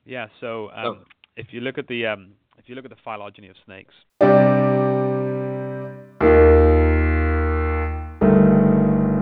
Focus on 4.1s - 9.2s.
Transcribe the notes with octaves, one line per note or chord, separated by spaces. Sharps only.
C3 G3 D4 G4
D#2 D#3 A#3 F4
G1 G2 D#3 A3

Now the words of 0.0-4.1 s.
Yeah, yeah. So um, Oh. if you look at the um, if you look at the phylogeny of snakes,